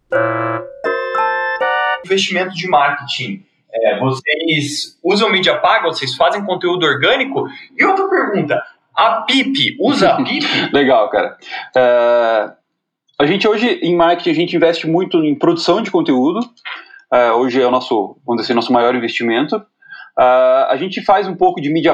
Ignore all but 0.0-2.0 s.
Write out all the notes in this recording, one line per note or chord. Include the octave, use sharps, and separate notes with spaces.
A#2 E4 C5 C#5
F#4 A#4 C5 E5 A6
A5 E6
C5 D5 F#5 A#5